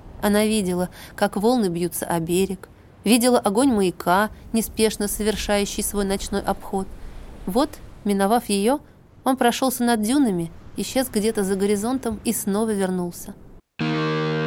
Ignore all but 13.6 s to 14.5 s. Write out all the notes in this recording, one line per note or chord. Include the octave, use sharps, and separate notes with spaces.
D#3 A#3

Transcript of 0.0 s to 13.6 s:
Она видела, как волны бьются о берег, видела огонь маяка, неспешно совершающий свой ночной обход. Вот Миновав ее, он прошелся над дюнами, исчез где-то за горизонтом и снова вернулся.